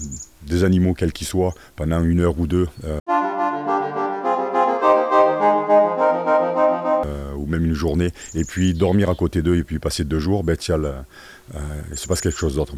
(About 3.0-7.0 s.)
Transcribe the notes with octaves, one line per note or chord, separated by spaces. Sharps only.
D4 F4
G3
D4 F4
D3
G3 A#3 D4 G4
D3
G3 A#3 D4 G4
G3
C4 F4 G#4
G3
C4 F4 G#4
A#3
D#4 G4 C5
A#3
D#4 G4 C5
D#3
G#3 D#4 G#4
D#3
G#3 D#4 G#4
F3
C4 D#4 A#4
F3
C4 D#4 A#4
F3
C4 D#4
F3
C4 D#4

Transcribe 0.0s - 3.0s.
des animaux quels qu'ils soient pendant une heure ou deux,